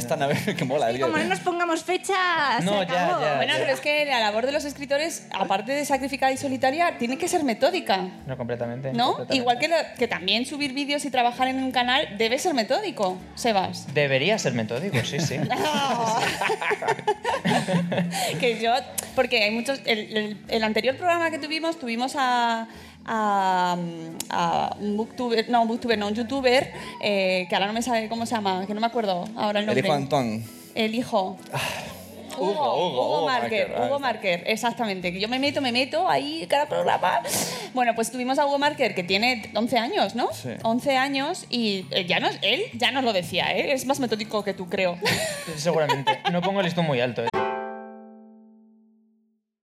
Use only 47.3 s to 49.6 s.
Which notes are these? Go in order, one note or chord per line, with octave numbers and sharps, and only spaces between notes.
A3 G4 B4 C5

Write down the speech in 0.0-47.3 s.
Esta nave que mola. Y como no nos pongamos fecha, No, se ya, acabó. ya. Bueno, pero es que la labor de los escritores, aparte de sacrificada y solitaria, tiene que ser metódica. No, completamente. ¿No? completamente. Igual que, lo- que también subir vídeos y trabajar en un canal debe ser metódico, Sebas. Debería ser metódico, sí, sí. que yo, porque hay muchos. El, el- el anterior programa que tuvimos, tuvimos a. A, a un booktuber, no, un booktuber, no, un youtuber, eh, que ahora no me sabe cómo se llama, que no me acuerdo ahora el El nombre. hijo Antón. El hijo. Hugo, Hugo, Hugo Marker, Marker, Hugo Marker, exactamente. Que yo me meto, me meto ahí cada programa. Bueno, pues tuvimos a Hugo Marker que tiene 11 años, ¿no? Sí. 11 años y eh, ya nos, él ya nos lo decía, ¿eh? Es más metódico que tú, creo. Seguramente. No pongo el listón muy alto, eh,